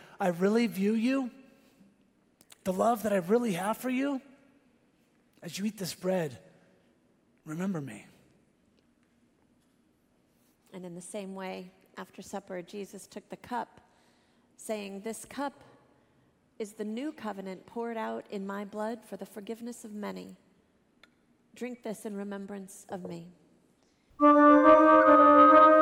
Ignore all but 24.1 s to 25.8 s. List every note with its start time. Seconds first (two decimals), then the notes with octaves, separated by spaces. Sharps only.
24.20 D4 D6
24.34 D4
24.48 C5
24.62 D#4
24.77 D#4
24.90 C5
24.99 F#6
25.04 D4 D#6
25.18 D4
25.33 C5
25.47 D#4
25.61 D#4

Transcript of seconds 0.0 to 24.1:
I really view you? The love that I really have for you? As you eat this bread, remember me. And in the same way, after supper, Jesus took the cup, saying, This cup is the new covenant poured out in my blood for the forgiveness of many. Drink this in remembrance of me.